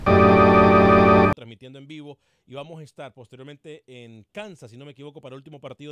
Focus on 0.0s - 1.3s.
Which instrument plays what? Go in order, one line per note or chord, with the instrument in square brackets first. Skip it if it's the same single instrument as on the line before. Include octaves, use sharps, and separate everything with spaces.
[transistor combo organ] F#2 A2 D4 G4 D5 D#5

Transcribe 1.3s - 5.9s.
transmitiendo en vivo. Y vamos a estar posteriormente en Kansas, si no me equivoco, para el último partido